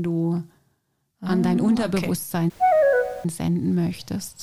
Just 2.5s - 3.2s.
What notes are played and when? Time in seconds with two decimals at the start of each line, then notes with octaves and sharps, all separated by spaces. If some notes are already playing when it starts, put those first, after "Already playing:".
2.61 F#5
2.72 D#5
2.82 C#5
2.93 B4